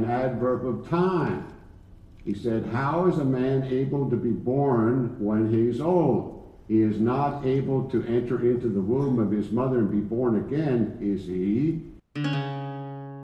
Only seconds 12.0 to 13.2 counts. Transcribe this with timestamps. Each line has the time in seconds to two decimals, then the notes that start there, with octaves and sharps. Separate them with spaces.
12.15 D3
12.24 C#4
12.33 C#3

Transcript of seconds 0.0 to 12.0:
adverb of time. He said, How is a man able to be born when he's old? He is not able to enter into the womb of his mother and be born again, is he?